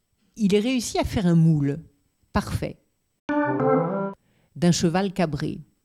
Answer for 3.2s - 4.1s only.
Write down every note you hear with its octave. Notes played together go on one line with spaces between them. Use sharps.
D4
C3
D3 C4
E3
G3